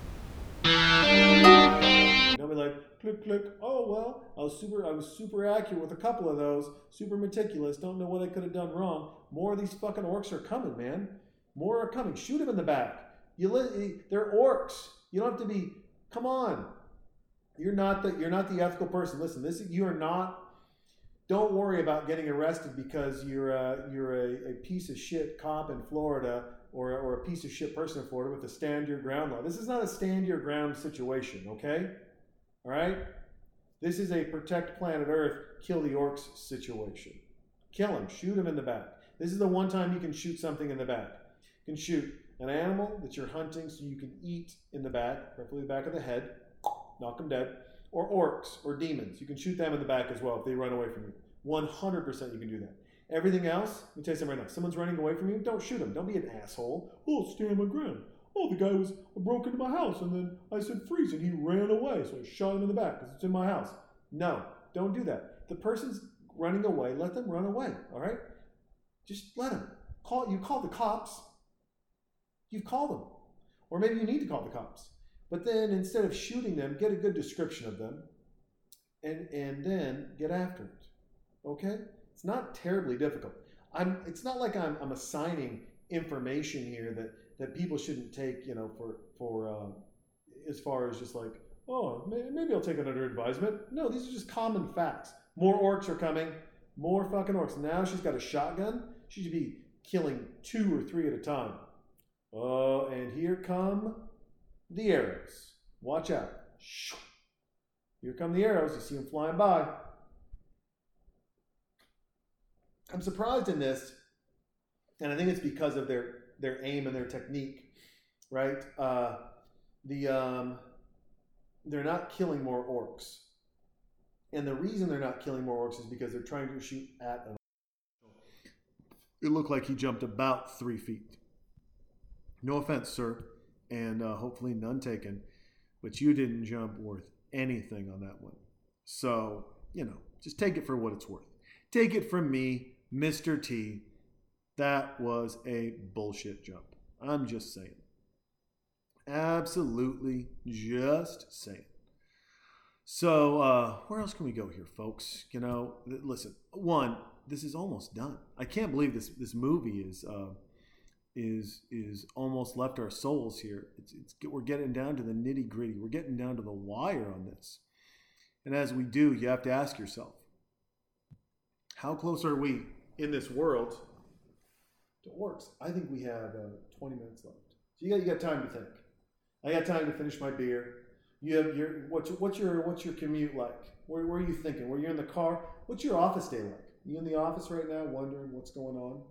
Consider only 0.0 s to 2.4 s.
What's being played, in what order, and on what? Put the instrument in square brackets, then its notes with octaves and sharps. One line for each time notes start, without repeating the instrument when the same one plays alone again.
[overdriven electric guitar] E3 [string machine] A5 F6 G6
[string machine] G3 D#4 A#4 [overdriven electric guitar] D4
[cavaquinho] F#4 D#6
[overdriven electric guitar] C4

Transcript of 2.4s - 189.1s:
Don't be like click click. Oh well, I was super. I was super accurate with a couple of those. Super meticulous. Don't know what I could have done wrong. More of these fucking orcs are coming, man. More are coming. Shoot them in the back. You li- eh, they're orcs. You don't have to be. Come on. You're not the you're not the ethical person. Listen, this you are not. Don't worry about getting arrested because you're a, you're a, a piece of shit cop in Florida or, or a piece of shit person in Florida with a stand your ground law. This is not a stand your ground situation, okay? All right? This is a protect planet Earth, kill the orcs situation. Kill him, shoot him in the back. This is the one time you can shoot something in the back. You can shoot an animal that you're hunting so you can eat in the back, preferably the back of the head, knock them dead, or orcs or demons. You can shoot them in the back as well if they run away from you. 100% you can do that. Everything else, let me tell you something right now. Someone's running away from you, don't shoot them. Don't be an asshole. Oh, stand my ground. Oh, the guy was uh, broke into my house, and then I said freeze, and he ran away, so I shot him in the back because it's in my house. No, don't do that. The person's running away, let them run away. All right, just let them. Call you call the cops. You've called them, or maybe you need to call the cops. But then instead of shooting them, get a good description of them, and and then get after it. Okay, it's not terribly difficult. I'm. It's not like I'm. I'm assigning information here that that people shouldn't take. You know, for for uh, as far as just like oh maybe, I'll take it under advisement. No, these are just common facts. More orcs are coming. More fucking orcs. Now she's got a shotgun. She should be killing two or three at a time. Oh, and here come the arrows. Watch out. Here come the arrows. You see them flying by. I'm surprised in this, and I think it's because of their their aim and their technique, right? Uh, the um, they're not killing more orcs, and the reason they're not killing more orcs is because they're trying to shoot at an. It looked like he jumped about three feet. No offense, sir, and uh, hopefully none taken, but you didn't jump worth anything on that one. So you know, just take it for what it's worth. Take it from me, Mr. T, that was a bullshit jump. I'm just saying. Absolutely just saying. So, uh, where else can we go here, folks? You know, listen. One, this is almost done. I can't believe this this movie is uh, is is almost left our souls here. It's, it's we're getting down to the nitty gritty. We're getting down to the wire on this. And as we do, you have to ask yourself, how close are we in this world to orcs? I think we have uh, 20 minutes left. So you got, you got time to think. I got time to finish my beer. You have your what's what's your what's your commute like? Where, where are you thinking? Where you're in the car? What's your office day like? You in the office right now, wondering what's going on,